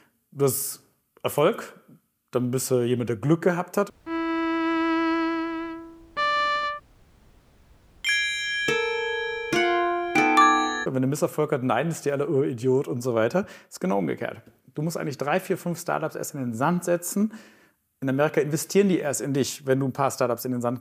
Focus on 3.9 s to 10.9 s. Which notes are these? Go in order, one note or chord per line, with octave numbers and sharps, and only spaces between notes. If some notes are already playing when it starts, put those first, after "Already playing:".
E4
D5
G#6 C7 D7 G7
A4 A#4
F4 F#5
B3 D#4 A4 G5 D7
D6 G#6 A6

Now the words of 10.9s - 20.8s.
Und wenn du Misserfolg hat, nein, ist dir alle oh, Idiot und so weiter. Ist genau umgekehrt. Du musst eigentlich drei, vier, fünf Startups erst in den Sand setzen. In Amerika investieren die erst in dich, wenn du ein paar Startups in den Sand